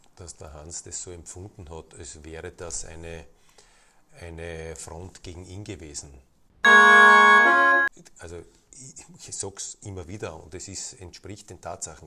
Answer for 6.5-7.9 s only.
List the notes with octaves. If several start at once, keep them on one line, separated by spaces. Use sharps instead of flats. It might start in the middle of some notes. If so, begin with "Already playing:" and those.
G#3 A#3 C#6 G#6
C#4 F4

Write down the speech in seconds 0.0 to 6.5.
dass der Hans das so empfunden hat, als wäre das eine, eine Front gegen ihn gewesen.